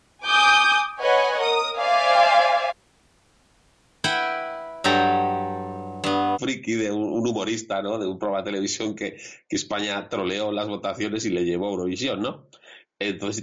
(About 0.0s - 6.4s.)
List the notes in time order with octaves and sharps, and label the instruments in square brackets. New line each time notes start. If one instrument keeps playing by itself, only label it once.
[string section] G#5 D6 D#6 G6
B4 C#5 D#5 F#5 G#5
A#4 D#6
C5 D5 E5 F5 G#5
[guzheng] E4 B4 E5 F#5 G5
G2 F#3 G4 A4 A#5
G2 B3